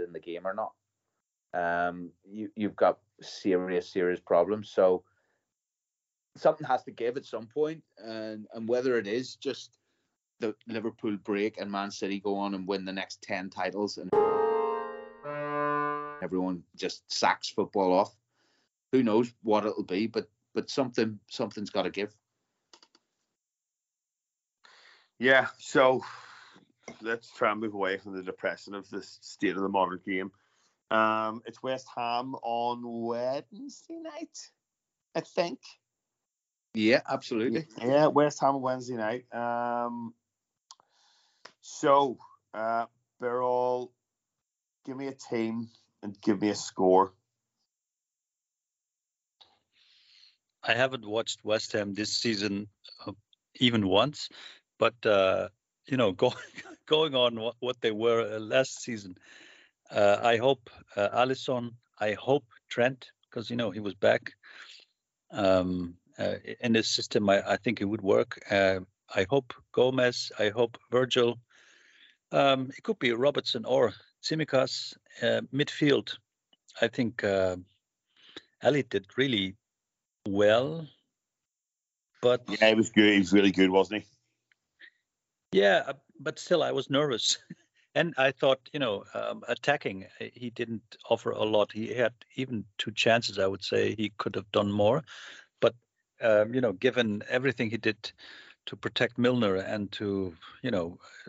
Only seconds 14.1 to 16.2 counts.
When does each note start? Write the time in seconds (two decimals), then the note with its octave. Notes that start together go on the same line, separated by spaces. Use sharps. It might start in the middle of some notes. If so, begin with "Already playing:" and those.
14.13 A#3 G#4 A4 C5 A#5
15.25 D3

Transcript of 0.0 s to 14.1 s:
in the game or not. Um, you, you've got serious serious problems. So something has to give at some point, and and whether it is just the Liverpool break and Man City go on and win the next ten titles, and